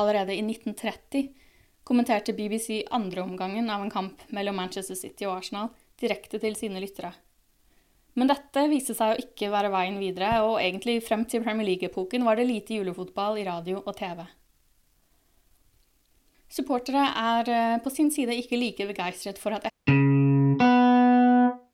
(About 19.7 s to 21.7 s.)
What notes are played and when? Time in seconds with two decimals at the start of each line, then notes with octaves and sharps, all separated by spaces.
19.88 C#3
20.60 B3